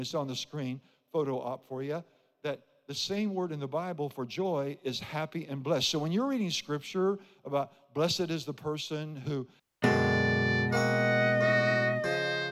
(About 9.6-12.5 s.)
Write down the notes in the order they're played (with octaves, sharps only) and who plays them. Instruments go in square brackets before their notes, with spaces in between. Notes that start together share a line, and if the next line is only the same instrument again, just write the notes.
[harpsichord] F#2 D3 C4 [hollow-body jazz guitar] B2 G#3 [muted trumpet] D5
[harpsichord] A#3 C4 C#6 [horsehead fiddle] D#5 [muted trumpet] F#5
[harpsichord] A2 [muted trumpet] F#4
[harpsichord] C#3 F3 [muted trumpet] C5